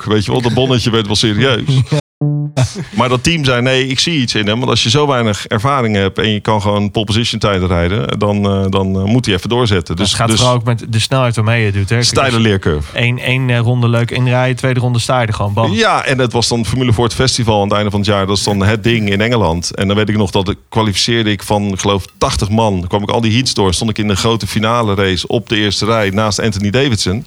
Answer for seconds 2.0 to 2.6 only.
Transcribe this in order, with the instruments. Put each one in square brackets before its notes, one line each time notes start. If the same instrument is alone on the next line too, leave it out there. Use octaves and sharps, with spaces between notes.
[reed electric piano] D3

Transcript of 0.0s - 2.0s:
Weet je wel, dat bonnetje werd wel serieus.